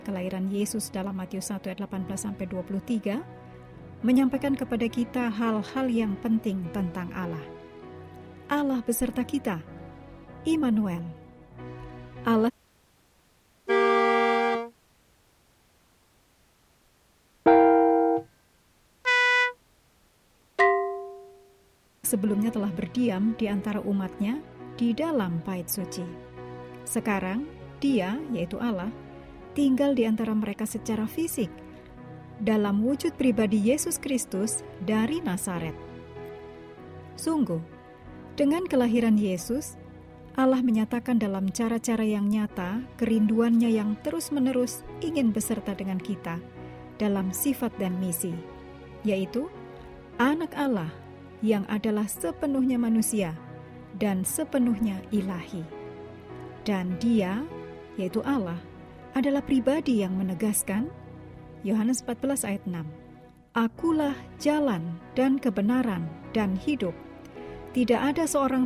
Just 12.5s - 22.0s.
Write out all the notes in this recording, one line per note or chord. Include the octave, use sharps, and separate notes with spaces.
A#3 G4
E4 A#4 F5 G5
B4
G4 F5 C6 A#6 B6